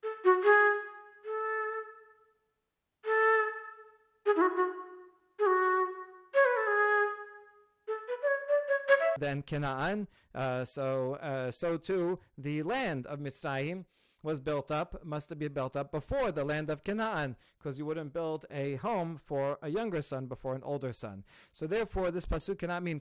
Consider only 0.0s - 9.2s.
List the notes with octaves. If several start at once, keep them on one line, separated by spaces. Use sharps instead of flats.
A4
F#4
G#4
A4
A4
G#4
E4
F#4
F#4
G#4
F#4
C#5
B4
A4
G#4
A4
B4
D5
C#5
D5
C#5
C#5
E5